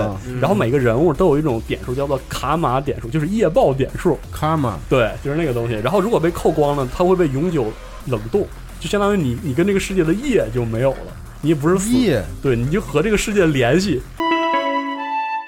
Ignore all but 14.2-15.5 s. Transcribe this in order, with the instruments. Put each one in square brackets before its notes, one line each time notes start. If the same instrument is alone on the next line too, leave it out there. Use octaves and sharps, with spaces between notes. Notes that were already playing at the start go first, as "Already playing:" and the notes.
Already playing: [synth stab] E4 E5 [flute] B5
[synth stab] E4 E5
E5
C#4 C#5
[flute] B5
A5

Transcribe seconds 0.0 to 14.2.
啊，然后每个人物都有一种点数叫做卡玛点数，就是业报点数，卡玛。对，就是那个东西。然后如果被扣光了，它会被永久冷冻，就相当于你你跟这个世界的业就没有了，你也不是死，叶对，你就和这个世界联系